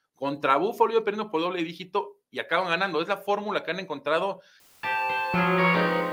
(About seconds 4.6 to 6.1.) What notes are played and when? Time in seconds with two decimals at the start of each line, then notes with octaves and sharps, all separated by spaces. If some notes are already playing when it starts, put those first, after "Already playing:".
4.84 G4 C5 A5
5.09 C5
5.34 F3 F#3 F4 G#4
5.59 B4 C#5 A#5
5.74 A#2 G#3 C4 D#4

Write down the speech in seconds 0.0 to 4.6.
Contra Buffalo iba perdiendo por doble dígito y acaban ganando. Es la fórmula que han encontrado,